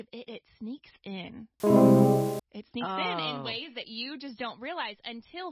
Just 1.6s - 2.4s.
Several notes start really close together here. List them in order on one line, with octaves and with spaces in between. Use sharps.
G#3 E4 C3 G3 C4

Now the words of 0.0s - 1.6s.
of it, it sneaks in.